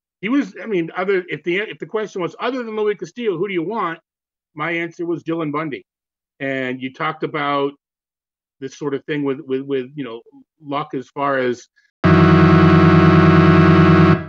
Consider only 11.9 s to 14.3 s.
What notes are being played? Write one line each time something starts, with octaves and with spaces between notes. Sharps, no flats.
F#2 D#3 E3